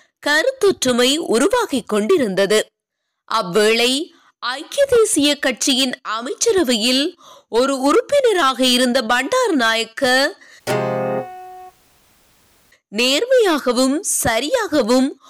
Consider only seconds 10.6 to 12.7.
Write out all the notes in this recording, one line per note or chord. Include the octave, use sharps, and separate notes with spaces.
C3 F3 G#3 F#4